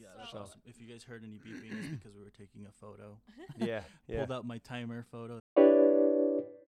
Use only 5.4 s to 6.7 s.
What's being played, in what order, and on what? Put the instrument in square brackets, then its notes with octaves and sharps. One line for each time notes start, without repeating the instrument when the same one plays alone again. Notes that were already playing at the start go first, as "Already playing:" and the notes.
[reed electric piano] D4 E4 G4 B4 C#5 D5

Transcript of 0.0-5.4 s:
Yeah, that's So- awesome. If you guys heard any beeping, it's because we were taking a photo. yeah yeah Pulled out my timer photo